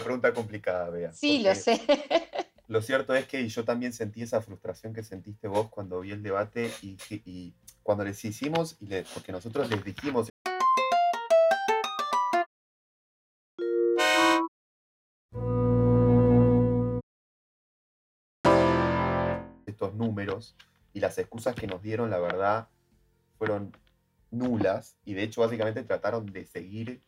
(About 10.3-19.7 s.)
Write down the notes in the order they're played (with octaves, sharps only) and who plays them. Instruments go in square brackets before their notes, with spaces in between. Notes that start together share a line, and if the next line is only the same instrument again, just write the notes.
[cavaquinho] F#4
C6
C5
F5
A#4
E5
G5
A4
D#6
D5
B5
F4
[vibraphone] F4 A#4
[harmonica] D#4 C5 F#5
[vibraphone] E4 B5 C#6
[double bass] A#1 B3
[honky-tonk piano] F1 F3 E4 G4 D5 B5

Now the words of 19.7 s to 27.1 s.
estos números y las excusas que nos dieron, la verdad, fueron nulas y de hecho básicamente trataron de seguir